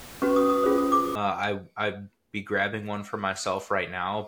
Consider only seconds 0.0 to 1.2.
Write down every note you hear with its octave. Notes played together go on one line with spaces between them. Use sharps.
C#4 F#4 B4 C#6
D#6
D#6
C#4 F4 G#4 C5
D#6
D6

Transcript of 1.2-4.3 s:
I I'd be grabbing one for myself right now.